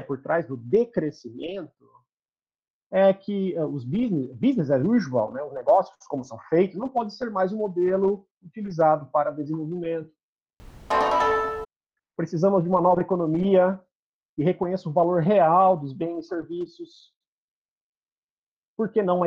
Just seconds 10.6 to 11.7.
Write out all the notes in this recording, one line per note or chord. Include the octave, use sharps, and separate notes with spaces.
B2 A3 C4
D#4
E4
A4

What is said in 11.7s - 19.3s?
Precisamos de uma nova economia e reconheça o valor real dos bens e serviços. Por que não a